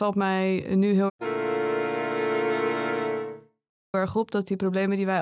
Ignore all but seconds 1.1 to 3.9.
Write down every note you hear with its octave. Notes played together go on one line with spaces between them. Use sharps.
A#2 D3 A3 E4 F4 A#4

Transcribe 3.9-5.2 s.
erg op dat die problemen die wij